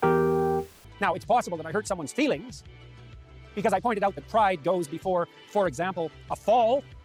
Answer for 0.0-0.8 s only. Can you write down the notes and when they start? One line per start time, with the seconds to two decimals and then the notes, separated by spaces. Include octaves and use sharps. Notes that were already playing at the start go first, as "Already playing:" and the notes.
0.02 E2 G4 A#4 G5